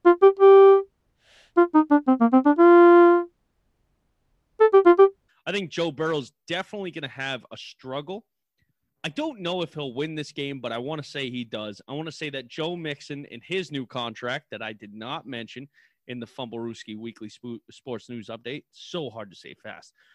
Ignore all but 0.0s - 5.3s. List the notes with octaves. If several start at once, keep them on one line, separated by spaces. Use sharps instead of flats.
F4
G4
G4
F4
D#4
D4
C4
A#3
C4
D4
F4
A4
G4
F4
G4